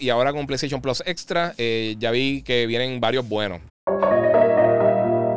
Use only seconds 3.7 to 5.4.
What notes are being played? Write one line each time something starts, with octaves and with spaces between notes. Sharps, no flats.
G3 C#5
C#5
A#2 D#5
D#5
A#3 E5
A#2 D#5
G3 E5
A#2